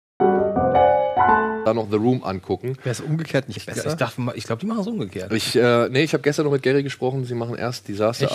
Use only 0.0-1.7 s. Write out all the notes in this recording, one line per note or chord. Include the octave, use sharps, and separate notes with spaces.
G3 F#4 A4 F#5
D#5
F1 C4 F#5 D6
C5 D5 F#5 G#5
F#5 G#5 A5 B5 C6 F#6
A3 A5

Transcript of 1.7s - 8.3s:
dann noch The Room angucken. Wäre es umgekehrt nicht besser? Ich, dachte ich glaube, die machen es umgekehrt. Ich, äh, nee, ich habe gestern noch mit Gary gesprochen. Sie machen erst Disaster Echt?